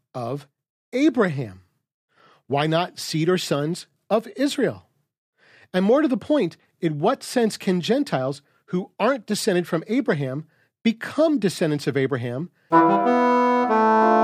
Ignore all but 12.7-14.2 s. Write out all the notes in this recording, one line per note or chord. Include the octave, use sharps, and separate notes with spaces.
E3 E4 B4 D5 F5
G3
B3
A3
D4 F4 A4 D5